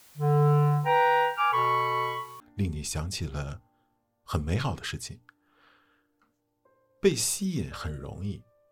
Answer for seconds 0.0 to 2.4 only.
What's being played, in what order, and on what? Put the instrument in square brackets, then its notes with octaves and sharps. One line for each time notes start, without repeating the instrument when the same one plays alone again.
[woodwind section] D3
B4 G5 A#5
G#5 D6 F6
B2 A4 B5 C#6